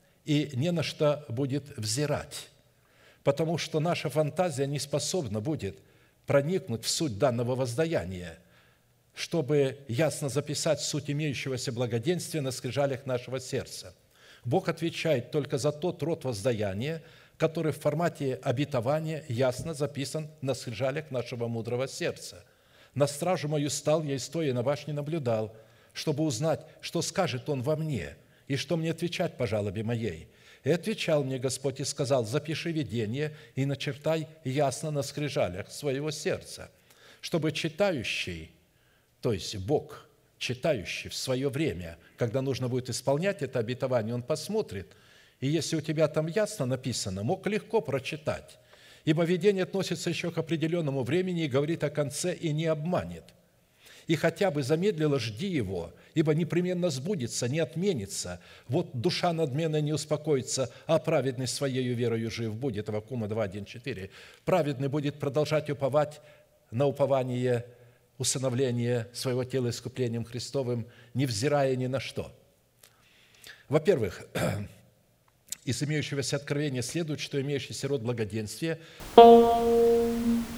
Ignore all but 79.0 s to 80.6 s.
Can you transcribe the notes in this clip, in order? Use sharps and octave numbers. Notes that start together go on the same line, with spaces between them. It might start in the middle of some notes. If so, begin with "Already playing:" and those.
A#3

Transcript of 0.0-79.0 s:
и не на что будет взирать, потому что наша фантазия не способна будет проникнуть в суть данного воздаяния, чтобы ясно записать суть имеющегося благоденствия на скрижалях нашего сердца. Бог отвечает только за тот род воздаяния, который в формате обетования ясно записан на скрижалях нашего мудрого сердца. «На стражу мою стал я и стоя на башне наблюдал, чтобы узнать, что скажет он во мне, и что мне отвечать по жалобе моей. И отвечал мне Господь и сказал, запиши видение и начертай ясно на скрижалях своего сердца, чтобы читающий, то есть Бог, читающий в свое время, когда нужно будет исполнять это обетование, он посмотрит, и если у тебя там ясно написано, мог легко прочитать, ибо видение относится еще к определенному времени и говорит о конце и не обманет– и хотя бы замедлило, жди его, ибо непременно сбудется, не отменится. Вот душа надменная не успокоится, а праведный своей верою жив будет». Авакума 2.1.4. «Праведный будет продолжать уповать на упование усыновления своего тела искуплением Христовым, невзирая ни на что». Во-первых, из имеющегося откровения следует, что имеющийся род благоденствия